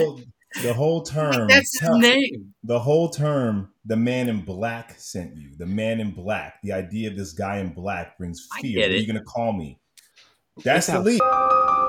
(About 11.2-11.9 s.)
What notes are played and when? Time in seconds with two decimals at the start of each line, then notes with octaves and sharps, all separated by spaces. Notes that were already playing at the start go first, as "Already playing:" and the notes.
Already playing: C4 D#6
11.32 D6
11.50 D#6
11.68 D6